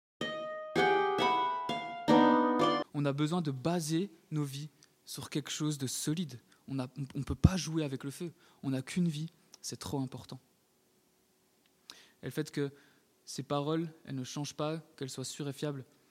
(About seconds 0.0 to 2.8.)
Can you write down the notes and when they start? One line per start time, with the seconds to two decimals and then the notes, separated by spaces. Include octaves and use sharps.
0.21 D#5
0.76 G4 G#4 F#5 G5
1.18 E5 F#5 B5
1.69 F5
2.08 B3 D4 D#4
2.59 F4 D5 C6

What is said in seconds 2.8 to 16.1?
On a besoin de baser nos vies sur quelque chose de solide. On ne peut pas jouer avec le feu. On n'a qu'une vie. C'est trop important. Et le fait que ces paroles, elles ne changent pas, qu'elles soient sûres et fiables,